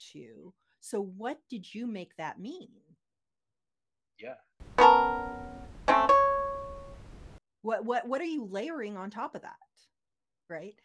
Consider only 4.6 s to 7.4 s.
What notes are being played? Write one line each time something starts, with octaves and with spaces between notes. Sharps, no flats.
B3 C#4 A#4 A5
A3 C4 C#4
C#5